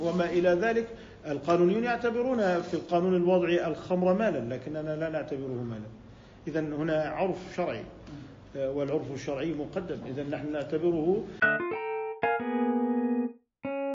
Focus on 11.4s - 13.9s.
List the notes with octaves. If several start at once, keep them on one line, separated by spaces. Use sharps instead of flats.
D3 A3 D#5 E5 F#6
F4
A4 G5 A#5
A#4 F5 G#5
A#3 B3 G#4
C#4